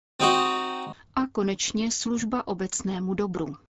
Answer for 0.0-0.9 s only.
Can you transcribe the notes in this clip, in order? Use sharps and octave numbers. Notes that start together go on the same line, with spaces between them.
C4 D#4 F#4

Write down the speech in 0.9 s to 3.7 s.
a konečně služba obecnému dobru.